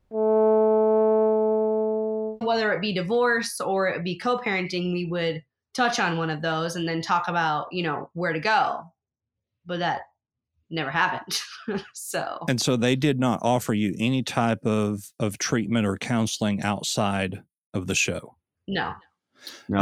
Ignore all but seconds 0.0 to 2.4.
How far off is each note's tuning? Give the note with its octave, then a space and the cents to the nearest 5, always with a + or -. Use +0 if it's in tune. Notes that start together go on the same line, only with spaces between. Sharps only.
A3 -20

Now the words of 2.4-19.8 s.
whether it be divorce or it be co-parenting, we would touch on one of those and then talk about you know where to go. But that never happened. so And so they did not offer you any type of, of treatment or counseling outside of the show. no, no,